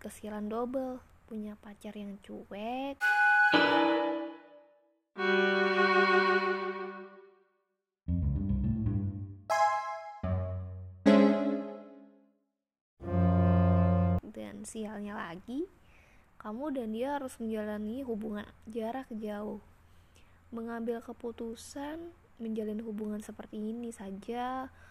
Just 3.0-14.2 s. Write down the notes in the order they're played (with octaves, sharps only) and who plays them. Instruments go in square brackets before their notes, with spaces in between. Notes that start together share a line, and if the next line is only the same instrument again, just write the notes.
[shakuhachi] G#5 [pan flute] F#6
[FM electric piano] D4 A6 [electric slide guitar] E4 A#4 B4
[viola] G3 F#4
[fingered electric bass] F2
C#2
G2
C2
A2
G2
[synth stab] E5 G#5 C6
F#2
G#3 C#4 D4 G#4 C5 E5
[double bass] F#2 F3